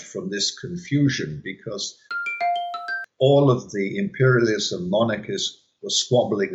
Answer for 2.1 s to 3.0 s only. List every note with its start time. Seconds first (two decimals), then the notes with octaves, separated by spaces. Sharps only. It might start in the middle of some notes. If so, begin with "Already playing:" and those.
2.11 F6
2.26 D7
2.41 F5
2.56 G7
2.74 E6
2.88 G6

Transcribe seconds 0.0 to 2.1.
from this confusion, because